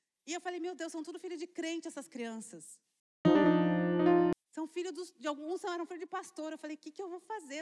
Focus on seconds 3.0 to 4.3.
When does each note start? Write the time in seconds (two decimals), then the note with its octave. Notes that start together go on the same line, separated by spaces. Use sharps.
3.25 F3 D#4
3.35 G3 D4
3.43 F3 D#4
3.99 D#4
4.06 F4